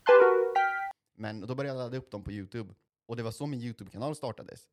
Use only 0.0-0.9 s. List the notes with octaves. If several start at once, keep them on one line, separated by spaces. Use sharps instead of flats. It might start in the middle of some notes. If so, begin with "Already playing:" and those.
G4 B4 G#5 A5 C6 F#6
F#4 A#4 B4
G5 F6 B6